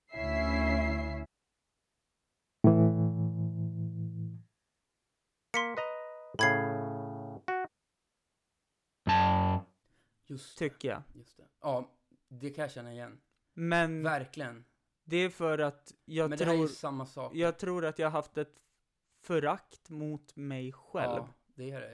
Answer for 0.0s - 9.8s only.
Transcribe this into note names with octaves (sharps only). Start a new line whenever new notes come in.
D2 C#4 E4 E5 C7
A2 E3
A#3 C6 B6 C#7
B4 D#5 A#5
A2 C#3 B5 G#6 C7
F#4
F#2 A5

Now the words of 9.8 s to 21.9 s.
just det. tycker jag. Just det. Ja, det kan jag känna igen. Men Verkligen. det är för att jag Men det här är tror, ju samma sak. jag tror att jag har haft ett förakt mot mig själv. Ja, det är det.